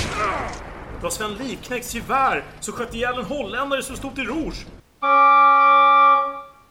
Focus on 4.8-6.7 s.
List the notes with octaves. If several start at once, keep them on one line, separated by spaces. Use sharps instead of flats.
C#4 D6